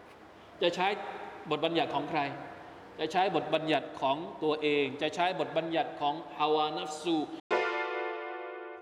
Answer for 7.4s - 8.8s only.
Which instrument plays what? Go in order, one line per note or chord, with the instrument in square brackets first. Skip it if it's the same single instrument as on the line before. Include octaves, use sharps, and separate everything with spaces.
[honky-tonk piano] F4 F#4 A4 B4 D5 F5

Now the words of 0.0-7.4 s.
จะใช้บทบัญญัติของใคร จะใช้บทบัญญัติของตัวเอง จะใช้บทบัญญัติของ هوى نفس